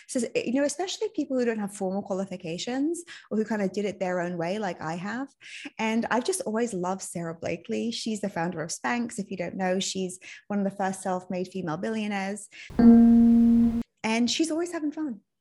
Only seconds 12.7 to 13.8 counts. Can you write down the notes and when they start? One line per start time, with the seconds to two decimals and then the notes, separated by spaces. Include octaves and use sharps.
12.79 A#3